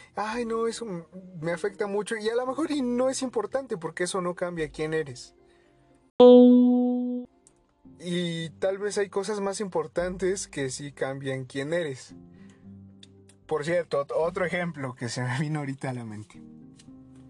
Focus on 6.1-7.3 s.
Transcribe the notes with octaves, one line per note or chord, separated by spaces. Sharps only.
B3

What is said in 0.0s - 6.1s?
ay, no, eso me afecta mucho, y a lo mejor y no es importante porque eso no cambia quién eres.